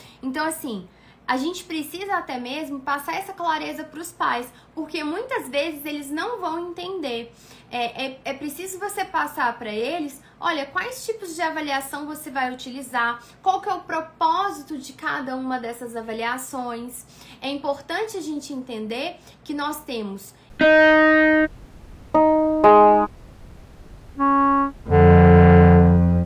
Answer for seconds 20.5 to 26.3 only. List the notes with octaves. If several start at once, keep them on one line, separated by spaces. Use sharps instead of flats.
D#4
D#4
G#3
C#4
F2 D3